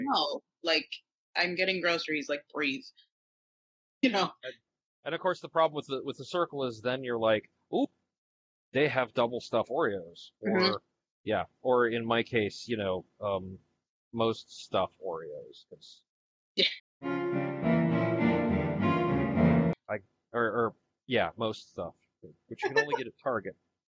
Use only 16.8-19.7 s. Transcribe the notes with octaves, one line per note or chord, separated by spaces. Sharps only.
C#3 F3 C#4 F4
C#3 G3 D4
F2 E3 A#3
A#2 F3 C#4 E4
F2 D3 G3 A#3 D4
E2 D3 G3
G2 E3 A#3 C#4 F4
D2 C#3 G3
F2 C#3 E3 A#3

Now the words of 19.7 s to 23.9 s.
I or, or yeah, most stuff, which you can only get at Target.